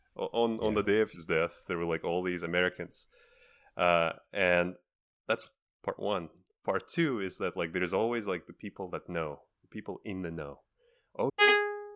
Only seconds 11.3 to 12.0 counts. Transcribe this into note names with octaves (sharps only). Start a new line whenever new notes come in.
G#4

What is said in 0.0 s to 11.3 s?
on on the day of his death, there were like all these Americans uh, and that's part one. Part two is that like there's always like the people that know, people in the know. Oh